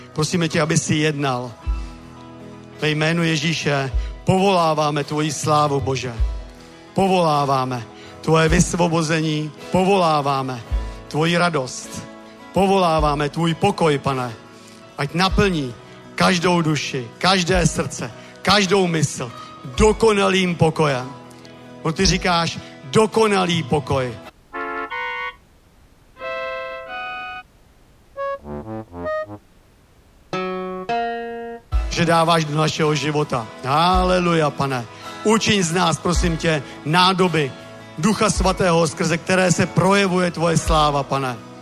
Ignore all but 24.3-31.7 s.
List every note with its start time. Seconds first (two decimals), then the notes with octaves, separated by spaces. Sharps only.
24.53 C#4 F4 A4
24.90 B4 A#5 C6 C#6
26.18 C5 E5
26.88 F#5 D#6
28.17 C#5
28.40 D2
28.62 A2
28.89 F2
29.05 D#5
29.25 G#2
30.33 F#3
30.89 A#3